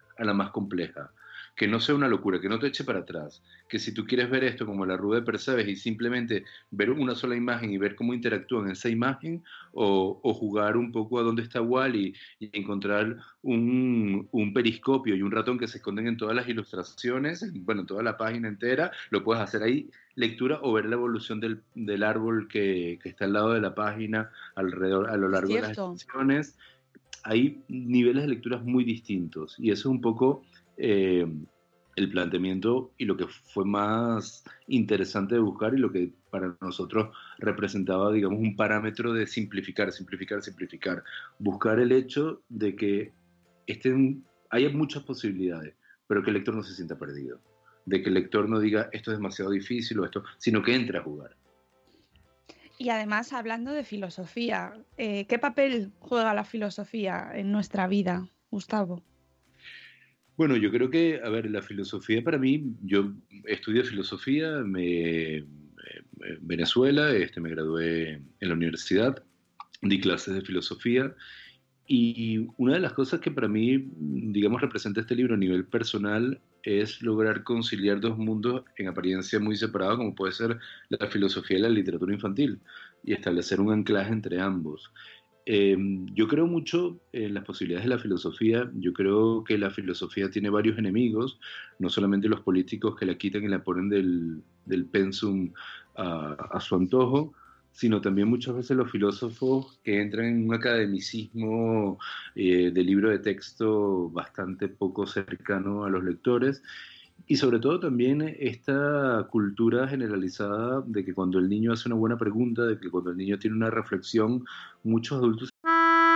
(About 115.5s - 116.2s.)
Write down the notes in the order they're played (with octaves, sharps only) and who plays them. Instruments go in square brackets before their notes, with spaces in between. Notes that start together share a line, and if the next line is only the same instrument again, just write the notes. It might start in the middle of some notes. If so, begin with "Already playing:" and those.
[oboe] E4